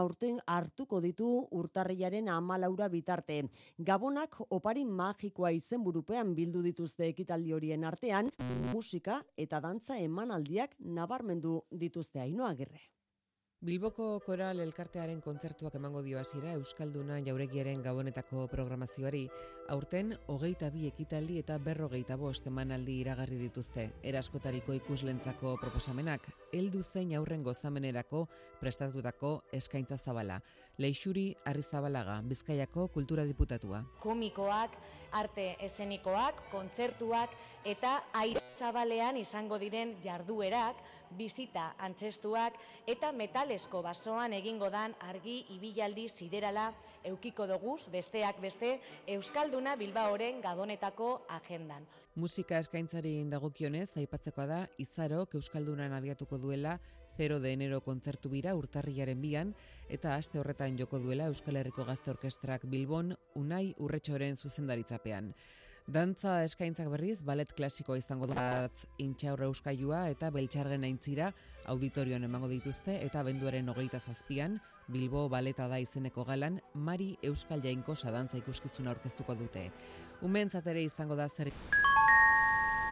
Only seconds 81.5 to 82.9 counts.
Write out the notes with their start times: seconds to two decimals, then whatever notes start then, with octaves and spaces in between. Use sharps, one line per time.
81.73 G#6
81.84 C#6
81.96 A5
82.08 A#6